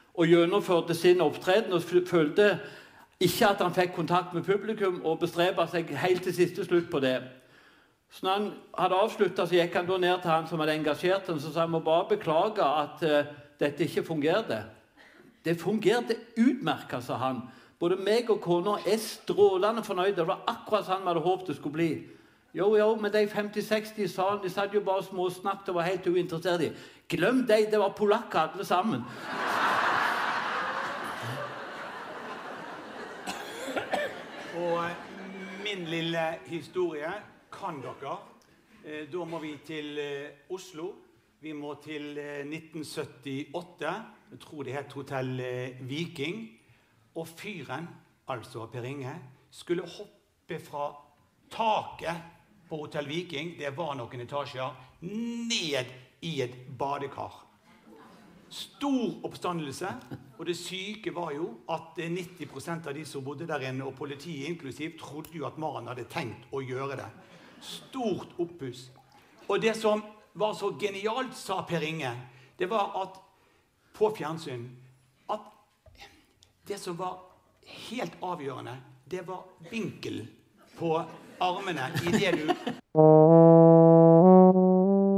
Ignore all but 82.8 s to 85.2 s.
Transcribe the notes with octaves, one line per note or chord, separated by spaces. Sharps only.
D#3
E3
F#3
F#3
G3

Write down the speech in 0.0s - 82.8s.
Og gjennomførte sin opptreden og følte ikke at han fikk kontakt med publikum, og bestreba seg helt til siste slutt på det. Så når han hadde avslutta, gikk han da ned til han som hadde engasjert ham, så sa han må bare beklage at uh, dette ikke fungerte. Det fungerte utmerka, sa han. Både meg og kona er strålende fornøyde. Det var akkurat sånn vi hadde håpet det skulle bli. Jo, jo, men de 50-60 i salen de satt jo bare småsnakket og var helt uinteressert i. Glem dem, det var polakker alle sammen. Min lille historie kan dere. Eh, da må vi til eh, Oslo. Vi må til 1978. Eh, Jeg tror det het Hotell Viking. Og fyren, altså Per Inge, skulle hoppe fra taket på Hotell Viking, det var noen etasjer, ned i et badekar. Stor oppstandelse. Og det syke var jo at 90% av de som bodde der inne, og politiet inklusiv, trodde jo at Maren hadde tenkt å gjøre det. Stort oppuss. Og det som var så genialt, sa Per Inge, det var at på fjernsyn at det som var helt avgjørende, det var vinkel på armene idet du